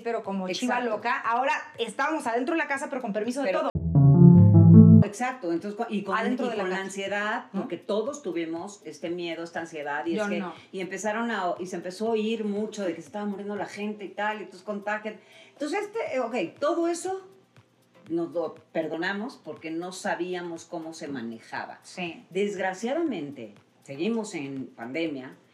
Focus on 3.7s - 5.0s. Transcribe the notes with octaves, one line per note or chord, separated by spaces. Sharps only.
E2
C#3
F3
G#2
E3
A3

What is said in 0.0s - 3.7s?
pero como chiva Exacto. loca. Ahora estábamos adentro de la casa, pero con permiso de todo.